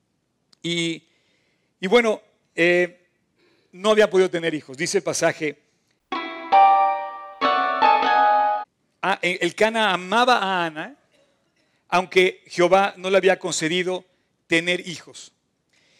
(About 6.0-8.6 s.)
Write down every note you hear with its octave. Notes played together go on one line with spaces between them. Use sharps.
E4 F#4
D5 G5 A#5 D6
C#5 D5 E5 F#5
A4 D#5 G#5 A5
D#5 F#5 G#5